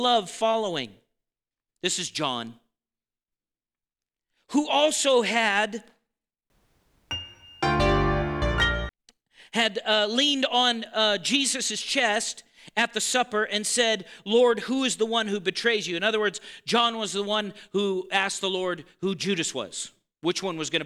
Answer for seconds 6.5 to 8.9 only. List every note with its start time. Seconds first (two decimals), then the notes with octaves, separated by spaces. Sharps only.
7.11 F7
7.62 D2 F4 G5
7.79 G1 G4 D5
8.42 A#1 D5
8.58 F6 A#6 G7